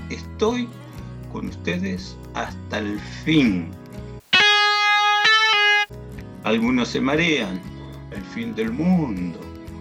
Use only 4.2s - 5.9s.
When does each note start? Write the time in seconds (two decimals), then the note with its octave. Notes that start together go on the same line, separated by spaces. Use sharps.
4.34 F#4
4.40 G#4
5.25 A4
5.54 G#4